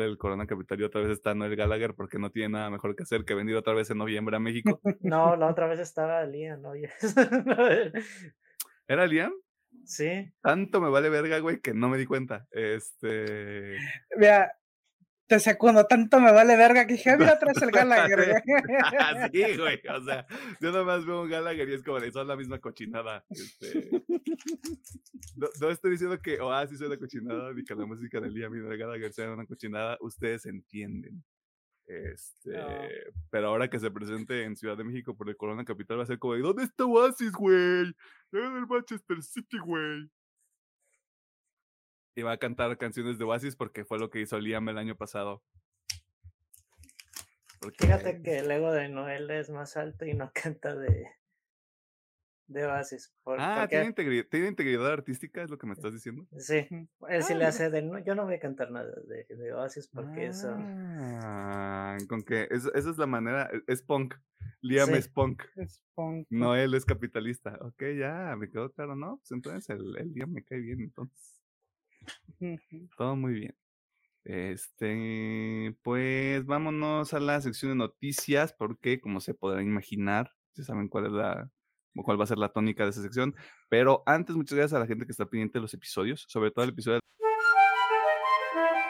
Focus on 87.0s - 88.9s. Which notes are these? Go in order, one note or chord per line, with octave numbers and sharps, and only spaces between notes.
A4
F6
G5
B5
A4
D#5
C6
C5
E4
G5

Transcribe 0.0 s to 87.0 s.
del Corona Capital y otra vez está Noel Gallagher porque no tiene nada mejor que hacer que venir otra vez en noviembre a México. no, la otra vez estaba Liam, oye. ¿Era Liam? Sí, Tanto me vale verga, güey, que no me di cuenta. Este. Mira, te secundo, tanto me vale verga que dije, "Ah, mira atrás el Gallagher. güey". sí, güey. O sea, yo nomás veo un Gallagher y es como de son la misma cochinada. Este. No, no estoy diciendo que Oasis sea una cochinada ni que la música de Liam y de Gallagher sea una cochinada. Ustedes entienden. Este, No. pero ahora que se presente en Ciudad de México por el Corona Capital va a ser como de, ¿dónde está Oasis, güey? En el Manchester City, güey. Y va a cantar canciones de Oasis porque fue lo que hizo Liam el año pasado. Porque- fíjate que el ego de Noel es más alto y no canta de, de Oasis. por- Ah, porque- ¿tiene, integri- ¿tiene integridad artística? ¿Es lo que me estás diciendo? Sí, él sí Ah, le mira. hace de, no, yo no voy a cantar nada de, de Oasis porque eso... Ah, con que es- esa es la manera, es punk. Liam Sí. es punk. Es punk. No, él es capitalista. Ok, ya, me quedó claro, ¿no? Pues entonces el, el Liam me cae bien, entonces. Todo muy bien. Este, pues vámonos a la sección de noticias, porque como se podrán imaginar, ya saben cuál es la, cuál va a ser la tónica de esa sección. Pero antes, muchas gracias a la gente que está pendiente de los episodios, sobre todo el episodio de